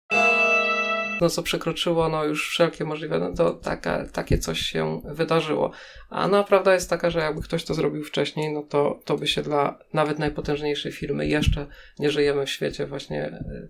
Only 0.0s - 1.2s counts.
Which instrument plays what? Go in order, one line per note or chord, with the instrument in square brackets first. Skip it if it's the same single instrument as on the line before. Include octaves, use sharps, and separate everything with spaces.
[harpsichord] G#3 A#3 E4 [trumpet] E5 [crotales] E7